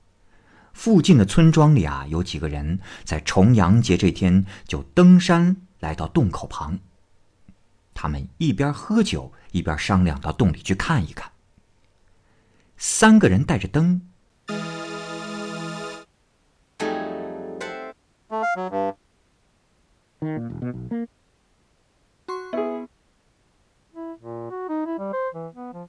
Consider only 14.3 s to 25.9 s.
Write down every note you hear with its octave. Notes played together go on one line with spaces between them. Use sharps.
E3 G#3 D#6 F6 A6
F2 F#3 G3 A3 D#4 G#4
C4 C5 E5 F#5 A5
A3
F5
F#3
G2
D#3
A#2
E1
B2
B1
A#3
F#4 C6 C#6
B3 E4 G#4
E4
A#2
F#4
D#4
E4
G3
C5
E3
B3
F3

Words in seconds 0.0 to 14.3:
附近的村庄里啊，有几个人在重阳节这天就登山来到洞口旁。他们一边喝酒，一边商量到洞里去看一看。三个人带着灯，